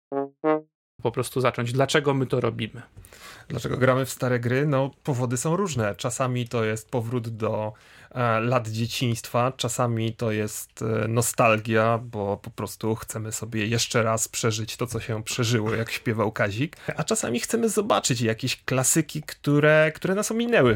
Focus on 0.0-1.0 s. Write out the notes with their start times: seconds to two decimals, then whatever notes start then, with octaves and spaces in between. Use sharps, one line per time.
0.12 C#3
0.44 D#3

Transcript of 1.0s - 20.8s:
po prostu zacząć. Dlaczego my to robimy? Dlaczego gramy w stare gry? No, powody są różne. Czasami to jest powrót do lat dzieciństwa. Czasami to jest e, nostalgia, bo po prostu chcemy sobie jeszcze raz przeżyć to, co się przeżyło, jak śpiewał Kazik. A czasami chcemy zobaczyć jakieś klasyki, które, które nas ominęły,